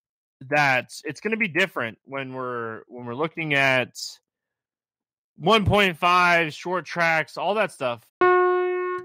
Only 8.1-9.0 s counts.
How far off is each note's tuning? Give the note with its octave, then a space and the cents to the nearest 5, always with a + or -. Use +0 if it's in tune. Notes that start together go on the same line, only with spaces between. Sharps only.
F#4 -40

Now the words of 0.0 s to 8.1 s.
that it's going to be different when we're when we're looking at 1.5 short tracks, all that stuff.